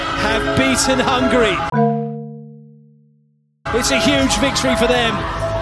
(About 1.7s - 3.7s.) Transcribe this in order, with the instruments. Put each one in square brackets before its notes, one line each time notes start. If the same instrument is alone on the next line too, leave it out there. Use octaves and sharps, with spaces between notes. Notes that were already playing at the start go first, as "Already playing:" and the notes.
[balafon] D3 A3 A#4 F5